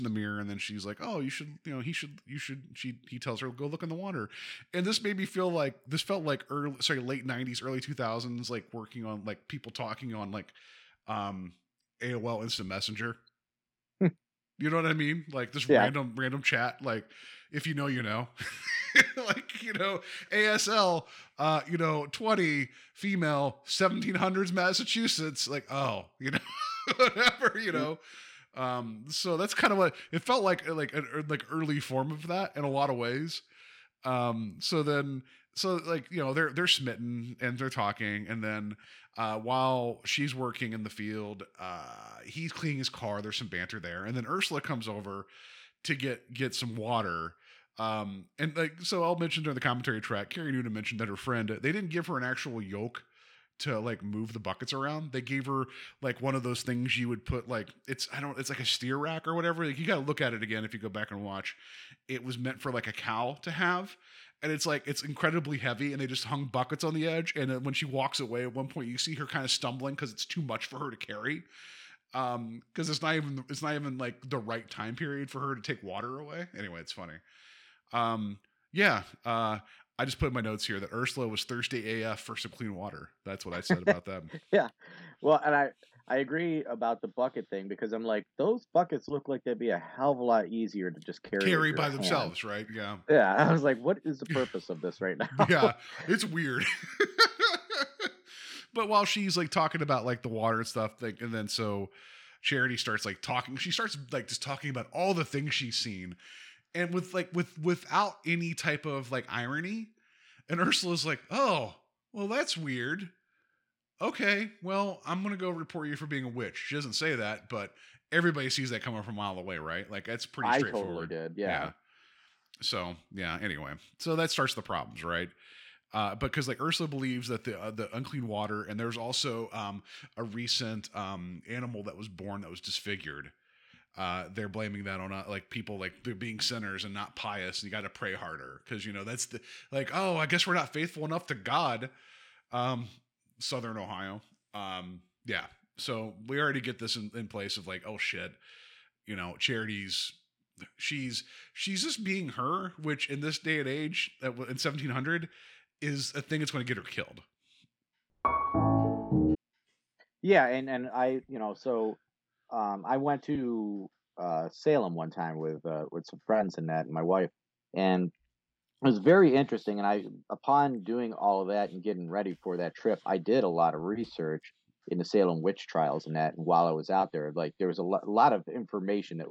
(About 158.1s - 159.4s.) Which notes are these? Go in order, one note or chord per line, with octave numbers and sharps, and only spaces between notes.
C#6
A1
A4
D#2